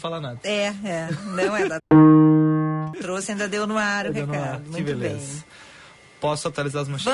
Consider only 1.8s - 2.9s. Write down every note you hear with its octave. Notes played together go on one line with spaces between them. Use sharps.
D#3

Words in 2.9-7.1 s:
trouxe, ainda deu no ar o recado. Ar. Muito que beleza. bem. Posso atualizar as manchetes?